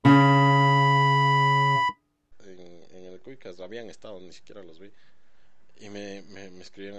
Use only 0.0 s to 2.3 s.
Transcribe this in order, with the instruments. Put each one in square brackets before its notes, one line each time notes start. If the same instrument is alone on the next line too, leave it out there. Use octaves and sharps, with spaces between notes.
[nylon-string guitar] C#3 [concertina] B5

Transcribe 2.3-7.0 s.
en, en el Cuicas, habían estado, ni siquiera los vi. Y me, me, me escribieron